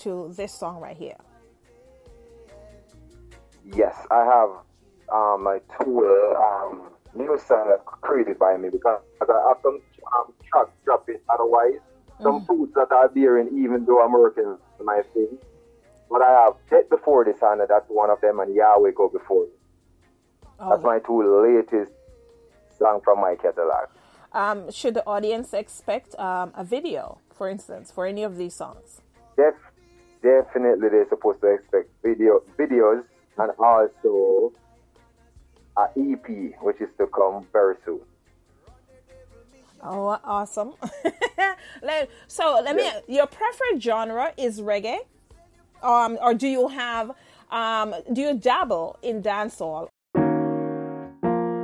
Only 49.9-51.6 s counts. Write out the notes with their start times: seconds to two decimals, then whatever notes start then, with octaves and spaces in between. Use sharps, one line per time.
50.15 D#3 A#3 C#4 F#4
51.23 F3 A#3 F4